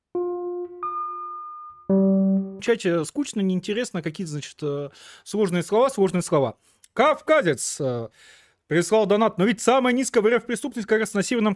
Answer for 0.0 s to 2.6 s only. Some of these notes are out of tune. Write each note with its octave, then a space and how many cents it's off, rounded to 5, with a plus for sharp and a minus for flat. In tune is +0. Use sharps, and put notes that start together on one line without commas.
F4 +25
D#6 -40
G3 -25